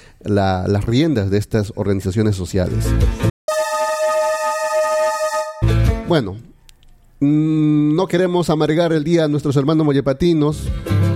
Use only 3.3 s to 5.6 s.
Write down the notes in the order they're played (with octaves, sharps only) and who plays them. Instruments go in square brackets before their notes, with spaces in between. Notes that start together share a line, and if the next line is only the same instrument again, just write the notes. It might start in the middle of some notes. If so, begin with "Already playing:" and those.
[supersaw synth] D#5 A5